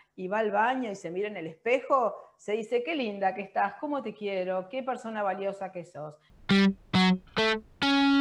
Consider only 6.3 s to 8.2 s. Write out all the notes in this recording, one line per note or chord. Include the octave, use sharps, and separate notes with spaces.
G3
F#3
A3
C#4